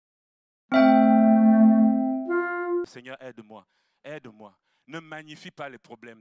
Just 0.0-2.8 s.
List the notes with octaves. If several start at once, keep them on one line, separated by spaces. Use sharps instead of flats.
A3 C4 E5 G5
F4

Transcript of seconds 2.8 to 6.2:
Seigneur, aide-moi. Aide-moi. Ne magnifie pas les problèmes